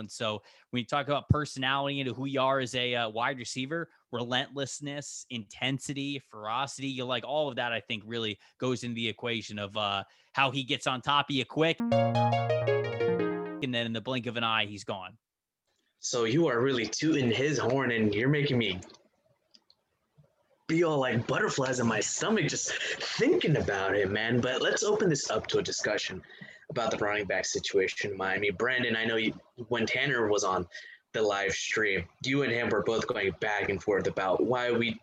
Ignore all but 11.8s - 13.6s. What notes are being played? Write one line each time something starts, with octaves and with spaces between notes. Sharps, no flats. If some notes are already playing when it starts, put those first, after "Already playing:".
Already playing: A#3
A#2 C#5 F5
A#2 D#5 G#5
C#5 F5
A#2
A#4 D#5
A#2
G#4 C#5
G#2 A#4
C#5
F4 A#4
F3
D#4 G#4
F3
D#4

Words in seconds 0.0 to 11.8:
And so when you talk about personality and who you are as a uh, wide receiver, relentlessness, intensity, ferocity, you like all of that, I think really goes into the equation of uh, how he gets on top of you quick.